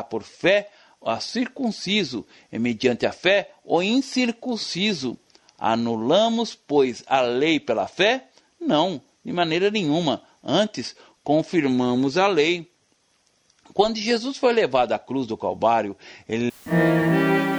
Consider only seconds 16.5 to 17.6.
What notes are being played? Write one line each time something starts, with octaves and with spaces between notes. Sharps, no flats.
E3 F3 A#3 D#4
G3 C#4 G4